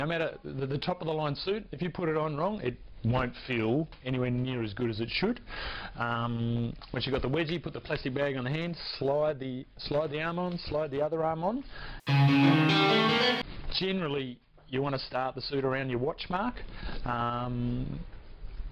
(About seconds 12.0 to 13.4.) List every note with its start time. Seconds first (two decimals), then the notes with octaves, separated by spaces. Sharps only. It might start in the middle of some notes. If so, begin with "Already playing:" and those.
12.09 C#3
12.29 C#3
12.43 E3
12.49 D#3
12.69 G3
12.89 A3
13.09 A#3
13.20 B3